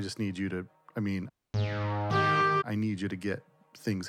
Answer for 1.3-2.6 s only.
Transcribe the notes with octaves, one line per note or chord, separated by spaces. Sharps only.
G#2
D#3 G4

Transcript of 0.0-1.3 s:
just need you to, I mean,